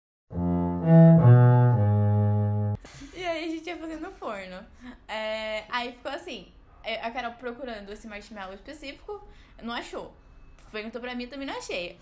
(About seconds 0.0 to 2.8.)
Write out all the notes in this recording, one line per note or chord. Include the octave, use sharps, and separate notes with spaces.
F2
E3
B2
G#2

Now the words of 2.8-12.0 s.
E aí a gente ia fazendo no forno. É, aí ficou assim, é, a Carol procurando esse marshmallow específico, não achou. Perguntou pra mim, também não achei.